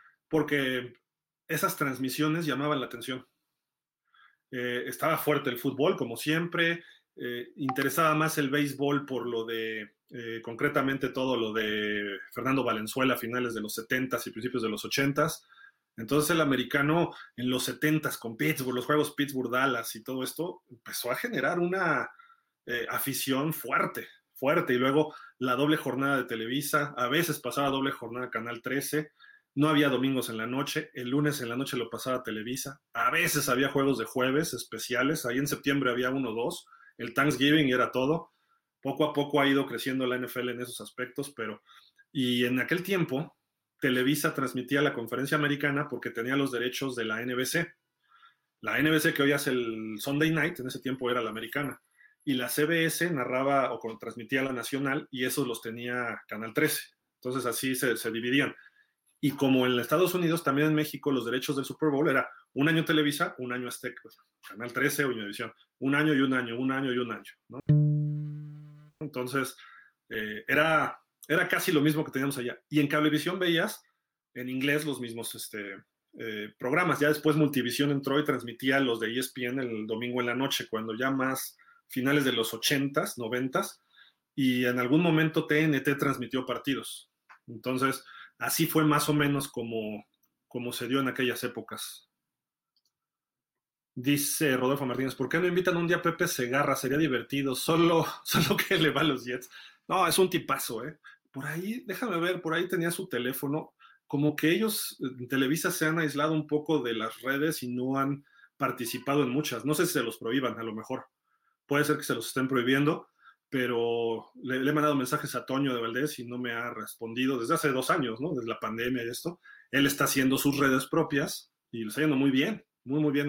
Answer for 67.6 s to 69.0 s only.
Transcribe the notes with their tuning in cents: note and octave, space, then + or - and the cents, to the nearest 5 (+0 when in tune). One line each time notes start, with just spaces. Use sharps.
D3 +25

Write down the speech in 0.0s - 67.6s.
porque esas transmisiones llamaban la atención. Eh, estaba fuerte el fútbol, como siempre, eh, interesaba más el béisbol por lo de, concretamente todo lo de Fernando Valenzuela a finales de los 70s y principios de los 80s. Entonces el americano en los 70s con Pittsburgh, los juegos Pittsburgh-Dallas y todo esto, empezó a generar una eh, afición fuerte, fuerte. Y luego la doble jornada de Televisa, a veces pasaba doble jornada Canal 13, no había domingos en la noche, el lunes en la noche lo pasaba Televisa, a veces había juegos de jueves especiales, ahí en septiembre había uno o dos, el Thanksgiving era todo. Poco a poco ha ido creciendo la NFL en esos aspectos, pero y en aquel tiempo Televisa transmitía la conferencia americana porque tenía los derechos de la NBC. La NBC que hoy hace el Sunday Night, en ese tiempo era la americana. Y la CBS narraba o transmitía la nacional y esos los tenía Canal 13. Entonces así se, dividían. Y como en Estados Unidos, también en México, los derechos del Super Bowl era un año Televisa, un año Azteca, Canal 13 o Univision, un año y un año, un año y un año, ¿no?